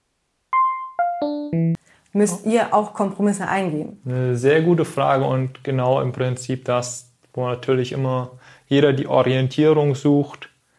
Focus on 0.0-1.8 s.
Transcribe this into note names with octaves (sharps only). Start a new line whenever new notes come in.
C6
F5
D4
E3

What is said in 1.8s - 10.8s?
Müsst ihr auch Kompromisse eingehen? Eine sehr gute Frage und genau im Prinzip das, wo natürlich immer jeder die Orientierung sucht.